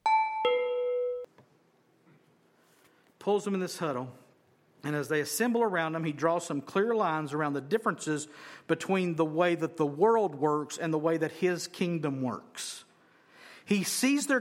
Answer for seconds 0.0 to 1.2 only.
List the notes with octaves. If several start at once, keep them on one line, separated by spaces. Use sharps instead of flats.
A5
B4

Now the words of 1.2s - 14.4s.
Pulls them in this huddle. And as they assemble around him, he draws some clear lines around the differences between the way that the world works and the way that his kingdom works. He sees their